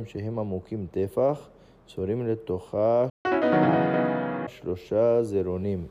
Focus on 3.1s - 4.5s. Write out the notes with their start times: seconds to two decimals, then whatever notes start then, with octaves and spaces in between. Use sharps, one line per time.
3.25 F#4
3.32 C#4 E4
3.42 B3 D#4
3.52 D#3 F#3
3.62 C#3 E3
3.73 B3 D#4
3.93 B3 D#4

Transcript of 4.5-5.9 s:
shlosha zeronim,